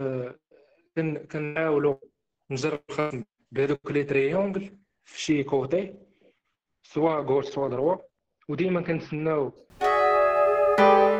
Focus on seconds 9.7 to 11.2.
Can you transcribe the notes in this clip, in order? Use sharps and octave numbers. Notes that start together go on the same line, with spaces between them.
F#4 G#4 D5 E5 G#5
G#3 G4 A4 B4 B6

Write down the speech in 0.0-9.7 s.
كنحاولوا نجرب الخصم بهذوك les triangles في شي côté soit gauche soit droit وديما كنتسناو